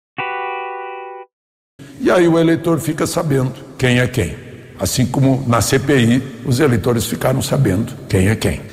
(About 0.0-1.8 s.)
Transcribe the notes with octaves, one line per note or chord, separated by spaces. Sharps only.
F#4 G4 B4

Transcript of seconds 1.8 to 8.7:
e aí o eleitor fica sabendo quem é quem. Assim como na CPI, os eleitores ficaram sabendo quem é quem.